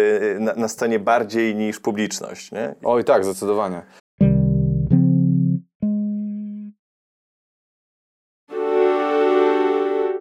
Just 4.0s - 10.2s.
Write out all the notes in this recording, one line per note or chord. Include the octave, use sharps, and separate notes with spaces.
C2 C3 D#3 G3
C#3 F3 C4
G#3
D4 F#4 G4 A4